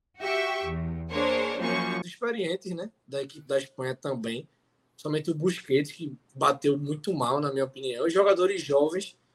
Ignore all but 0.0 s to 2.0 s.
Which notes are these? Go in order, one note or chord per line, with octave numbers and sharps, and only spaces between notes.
F#4 G4 E5 G5 C#6
E2
A#3 D4 G#4 A#4 C5 C#5
F#2 F3 A#3 C#4 C#6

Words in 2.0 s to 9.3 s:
experientes, né? Da equipe da Espanha também. Somente o Busquets, que bateu muito mal, na minha opinião. E jogadores jovens